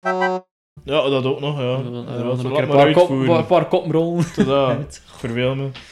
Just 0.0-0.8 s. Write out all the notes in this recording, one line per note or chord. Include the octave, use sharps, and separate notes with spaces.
F#3 E5 G5
G5 B5